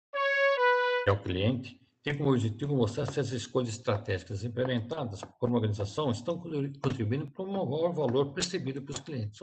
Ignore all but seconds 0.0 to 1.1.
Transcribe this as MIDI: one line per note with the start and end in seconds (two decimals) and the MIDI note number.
0.14 0.54 73
0.58 1.02 71